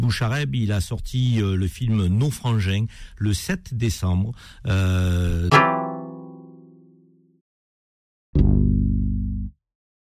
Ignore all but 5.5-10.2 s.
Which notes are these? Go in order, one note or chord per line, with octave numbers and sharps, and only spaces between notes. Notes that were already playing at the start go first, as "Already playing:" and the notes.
E3 F#3 C4 E4 F4 G4
G1 D2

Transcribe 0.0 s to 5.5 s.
Bouchareb, il a sorti euh, le film Nos frangins le 7 décembre, euh,